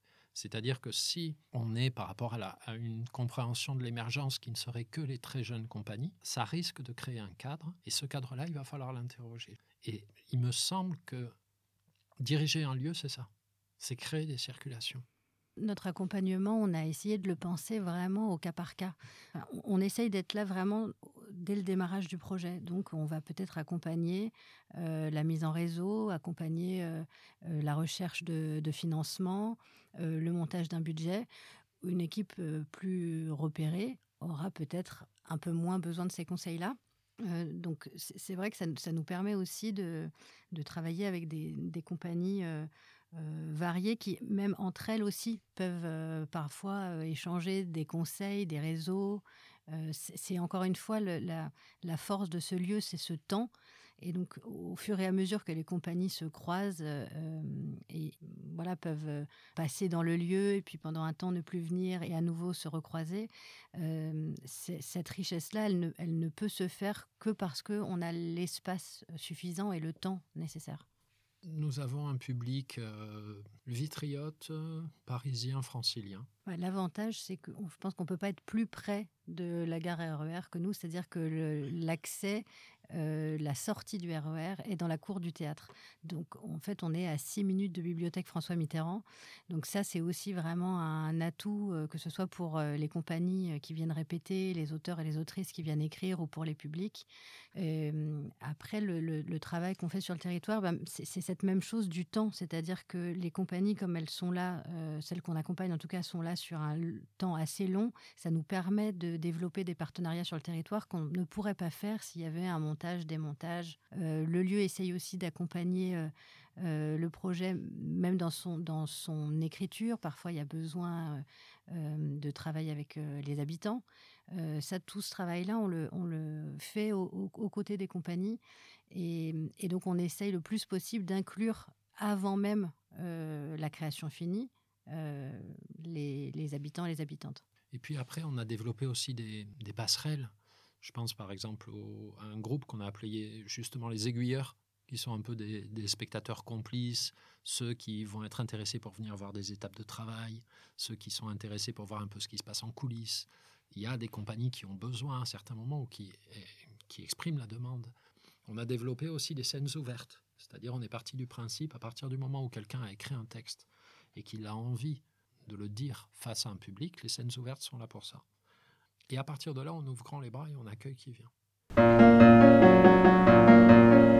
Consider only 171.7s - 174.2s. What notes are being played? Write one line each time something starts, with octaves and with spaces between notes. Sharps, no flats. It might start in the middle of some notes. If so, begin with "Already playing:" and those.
A#2
A#3
A#2
C#4
F#3
F#3
F#3
A#2
A#3
A#2
C#4